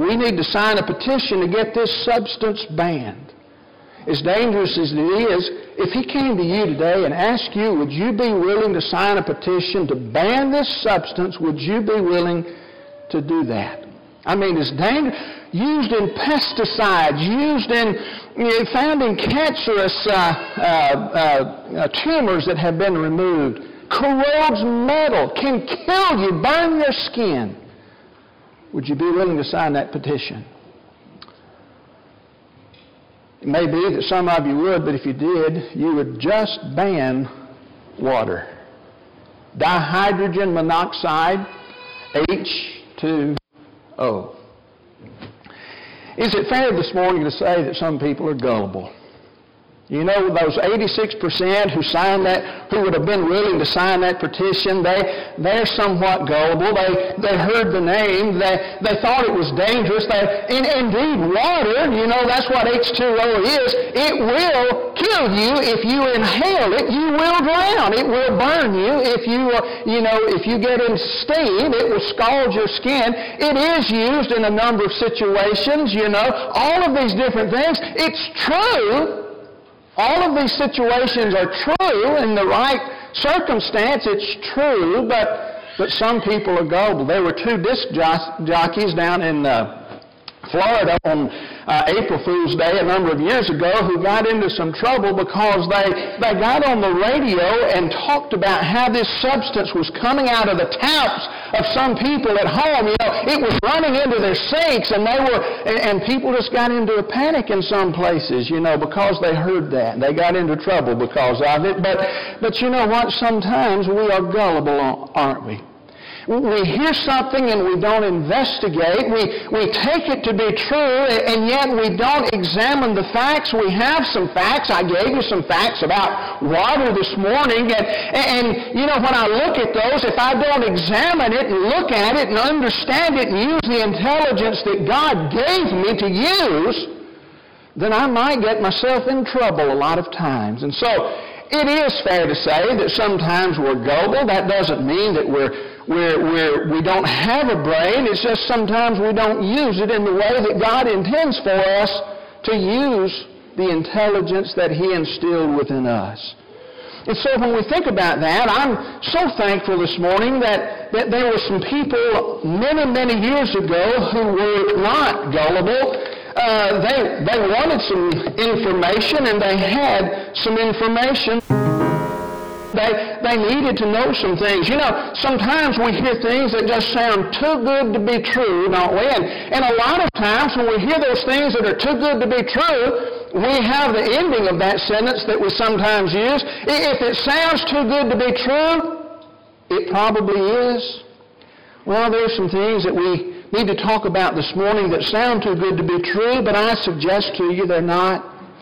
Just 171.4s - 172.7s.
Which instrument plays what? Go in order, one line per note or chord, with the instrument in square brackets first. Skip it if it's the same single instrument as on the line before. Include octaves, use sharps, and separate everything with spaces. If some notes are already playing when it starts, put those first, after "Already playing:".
[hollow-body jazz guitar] C3 [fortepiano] G#3
[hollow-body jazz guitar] D#3
[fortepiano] F2 [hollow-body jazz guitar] C3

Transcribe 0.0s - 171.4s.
We need to sign a petition to get this substance banned. As dangerous as it is, if he came to you today and asked you, would you be willing to sign a petition to ban this substance, would you be willing to do that? I mean, it's dangerous. Used in pesticides, used in, you know, found in cancerous uh, uh, uh, tumors that have been removed, corrodes metal, can kill you, burn your skin. Would you be willing to sign that petition? It may be that some of you would, but if you did, you would just ban water. Dihydrogen monoxide, H2O. Is it fair this morning to say that some people are gullible? You know, those 86% who signed that, who would have been willing to sign that petition, they, they're somewhat gullible. They, they heard the name. They, they thought it was dangerous. They, in, indeed, water, you know, that's what H2O is. It will kill you if you inhale it. You will drown. It will burn you. If you, you know, if you get in steam, it will scald your skin. It is used in a number of situations, you know, all of these different things. It's true all of these situations are true in the right circumstance. It's true, but, but some people are gullible. There were two disc jockeys down in uh, Florida on uh, April Fool's Day a number of years ago who got into some trouble because they, they got on the radio and talked about how this substance was coming out of the taps of some people at home. You know, it was running into their sinks and they were, and, and people just got into a panic in some places, you know, because they heard that. They got into trouble because of it. But, but you know what? Sometimes we are gullible, aren't we? We hear something and we don't investigate. We, we take it to be true and yet we don't examine the facts. We have some facts. I gave you some facts about water this morning and, and you know, when I look at those, if I don't examine it and look at it and understand it and use the intelligence that God gave me to use, then I might get myself in trouble a lot of times. And so, it is fair to say that sometimes we're gullible. That doesn't mean that we're we're, we're, we don't have a brain. It's just sometimes we don't use it in the way that God intends for us to use the intelligence that He instilled within us. And so when we think about that, I'm so thankful this morning that, that there were some people many, many years ago who were not gullible uh, they, they wanted some information and they had some information.